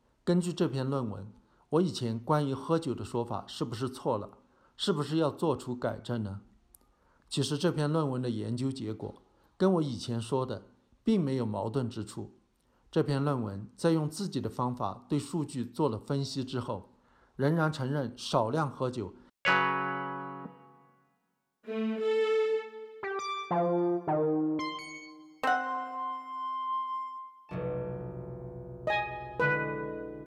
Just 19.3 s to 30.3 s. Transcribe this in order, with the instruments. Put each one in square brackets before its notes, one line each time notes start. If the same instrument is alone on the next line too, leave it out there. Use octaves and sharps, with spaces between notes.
[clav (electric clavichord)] C#3 F#3 B4 C#5
[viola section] A3
A4
[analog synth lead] G4
D6
F3
D#3
C6
C#7
[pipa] C4 F#5 [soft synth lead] C6
[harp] F1 B1 A5
[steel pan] D#5 G#5
[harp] D3 G#3 E4 [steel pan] B4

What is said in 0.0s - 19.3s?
根据这篇论文，我以前关于喝酒的说法是不是错了？是不是要做出改正呢？其实这篇论文的研究结果跟我以前说的并没有矛盾之处。这篇论文在用自己的方法对数据做了分析之后，仍然承认少量喝酒